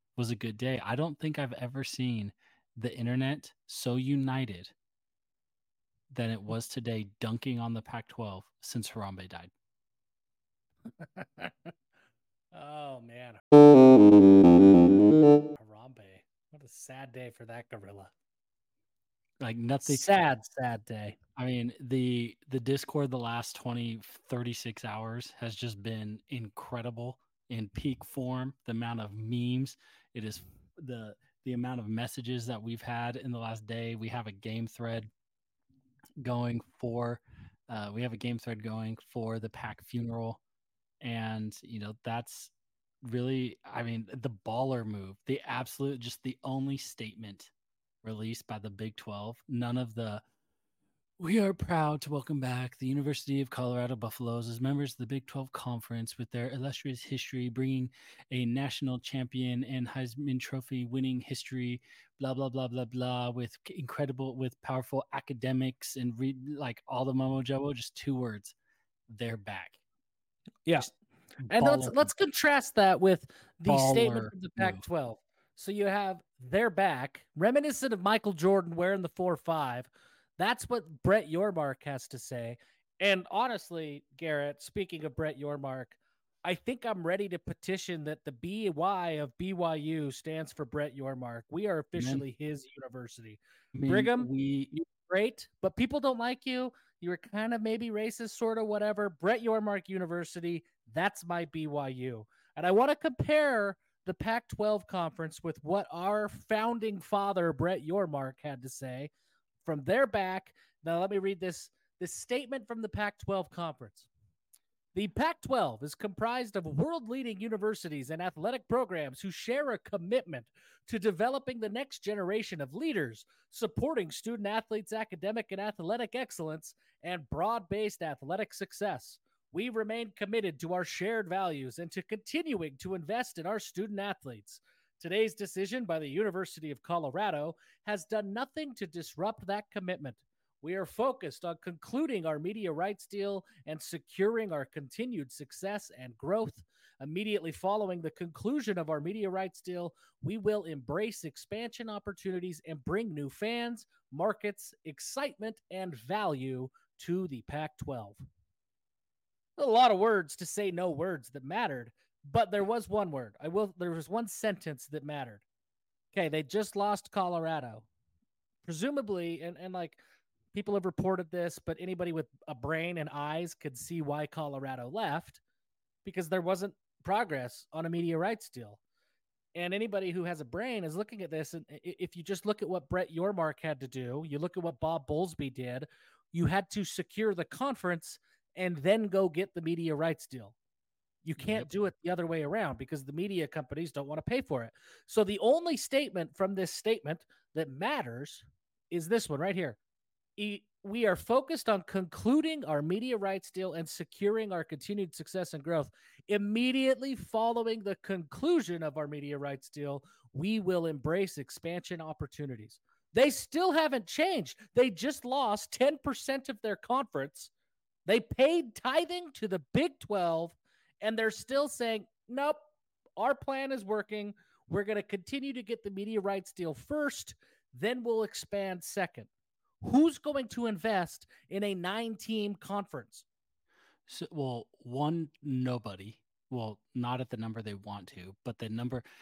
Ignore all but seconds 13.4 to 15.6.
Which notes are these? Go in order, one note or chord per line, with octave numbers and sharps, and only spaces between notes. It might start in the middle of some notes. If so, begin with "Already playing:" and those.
D3
C3
G#2
G#2
G2
F2
G2
F2
G2
G#2
D#3
D3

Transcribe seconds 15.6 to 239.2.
Harambe. What a sad day for that gorilla. Like nothing sad, sad day. I mean, the the Discord the last 20, 36 hours has just been incredible in peak form. The amount of memes, it is the the amount of messages that we've had in the last day. We have a game thread going for uh, we have a game thread going for the Pac funeral, and you know that's really, I mean, the baller move, the absolute, just the only statement released by the Big Twelve. None of the we are proud to welcome back the University of Colorado Buffaloes as members of the Big 12 Conference with their illustrious history, bringing a national champion and Heisman Trophy winning history, blah, blah, blah, blah, blah, with incredible, with powerful academics and read like all the Momo Jobo, just two words. They're back. Yeah. Just and let's let's contrast that with the statement from the Pac 12. So you have they're back, reminiscent of Michael Jordan wearing the 4 5 that's what Brett Yormark has to say. And honestly, Garrett, speaking of Brett Yormark, I think I'm ready to petition that the BY of BYU stands for Brett Yormark. We are officially Man. his university. Man, Brigham, we you're great, but people don't like you. You were kind of maybe racist, sort of whatever. Brett Yormark University, that's my BYU. And I want to compare the Pac 12 conference with what our founding father, Brett Yormark, had to say from their back. Now, let me read this, this statement from the Pac 12 conference. The Pac 12 is comprised of world leading universities and athletic programs who share a commitment to developing the next generation of leaders, supporting student athletes' academic and athletic excellence, and broad based athletic success. We remain committed to our shared values and to continuing to invest in our student athletes. Today's decision by the University of Colorado has done nothing to disrupt that commitment. We are focused on concluding our media rights deal and securing our continued success and growth. Immediately following the conclusion of our media rights deal, we will embrace expansion opportunities and bring new fans, markets, excitement, and value to the Pac 12. A lot of words to say no words that mattered, but there was one word. I will. There was one sentence that mattered. Okay, they just lost Colorado, presumably, and and like people have reported this, but anybody with a brain and eyes could see why Colorado left because there wasn't progress on a media rights deal. And anybody who has a brain is looking at this. And if you just look at what Brett Yormark had to do, you look at what Bob Bowlesby did, you had to secure the conference and then go get the media rights deal. You can't yep. do it the other way around because the media companies don't want to pay for it. So the only statement from this statement that matters is this one right here. E- we are focused on concluding our media rights deal and securing our continued success and growth. Immediately following the conclusion of our media rights deal, we will embrace expansion opportunities. They still haven't changed. They just lost 10% of their conference. They paid tithing to the Big 12, and they're still saying, nope, our plan is working. We're going to continue to get the media rights deal first, then we'll expand second. Who's going to invest in a nine team conference? So, well, one, nobody. Well, not at the number they want to, but the number.